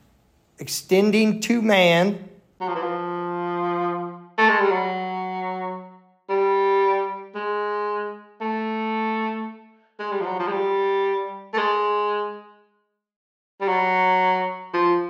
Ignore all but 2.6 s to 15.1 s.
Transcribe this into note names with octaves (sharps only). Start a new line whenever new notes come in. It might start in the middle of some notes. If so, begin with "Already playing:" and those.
F#3
F3
E3
F3
A3
G#3
G3
F#3
G3
G#3
A3
G#3
G3
F3
F#3
F3
G#3
G3
A3
G#3
G3
F#3
F3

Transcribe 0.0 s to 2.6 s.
extending to man